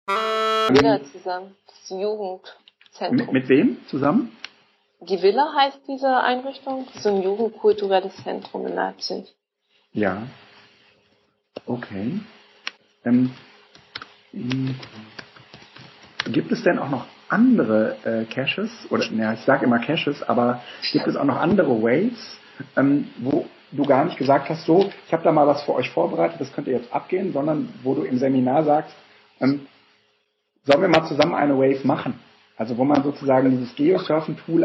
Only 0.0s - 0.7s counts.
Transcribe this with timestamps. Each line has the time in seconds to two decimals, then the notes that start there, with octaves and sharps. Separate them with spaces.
0.08 G3
0.16 A3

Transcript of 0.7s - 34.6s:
Ähm, Villa zusammen. Das Jugendzentrum. Mit, mit wem zusammen? Die Villa heißt diese Einrichtung. Ist ein jugendkulturelles Zentrum in Leipzig. Ja. Okay. Ähm, mm, gibt es denn auch noch andere äh, Caches, oder ja, ich sage immer Caches, aber gibt es auch noch andere Waves, ähm, wo du gar nicht gesagt hast, so, ich habe da mal was für euch vorbereitet, das könnt ihr jetzt abgehen, sondern wo du im Seminar sagst, ähm, sollen wir mal zusammen eine Wave machen? Also wo man sozusagen dieses Geosurfen-Tool